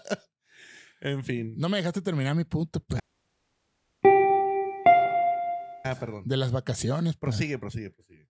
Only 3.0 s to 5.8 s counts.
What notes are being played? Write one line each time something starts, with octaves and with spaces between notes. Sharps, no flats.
G4
F5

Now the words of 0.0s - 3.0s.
en fin. No me dejaste terminar mi punto, pues.